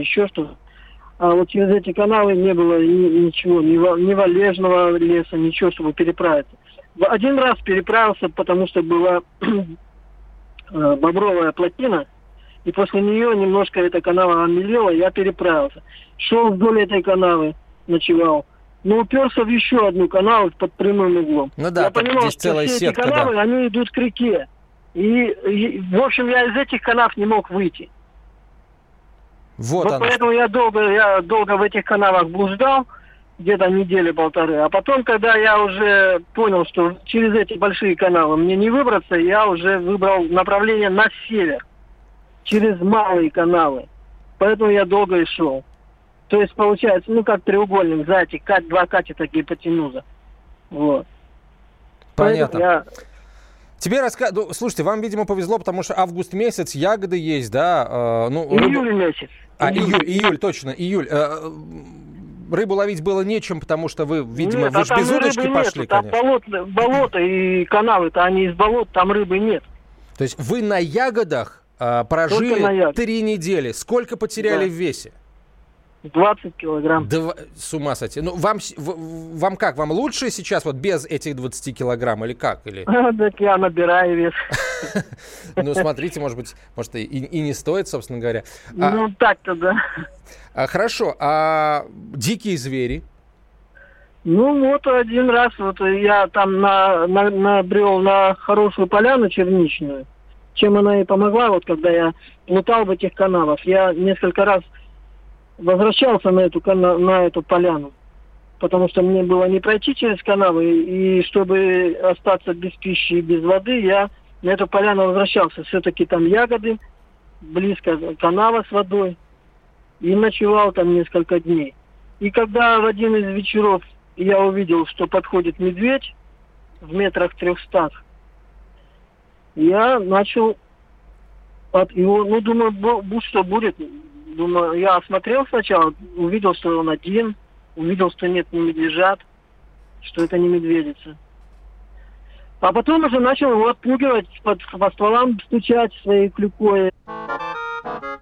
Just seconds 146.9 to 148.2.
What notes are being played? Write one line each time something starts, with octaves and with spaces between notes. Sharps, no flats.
E3 A3
D3 C#4 F4 A#4 D5
E3 C5 A5 D6 G6
A#4 D#6
D3 E3 G#3 A#3 B3
C#4 G#4